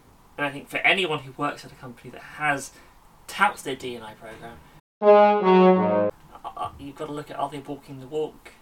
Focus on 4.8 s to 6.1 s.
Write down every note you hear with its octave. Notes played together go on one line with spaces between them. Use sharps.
G#3
F#3
G#2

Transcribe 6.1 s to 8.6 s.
uh, uh, you've got to look at are they walking the walk?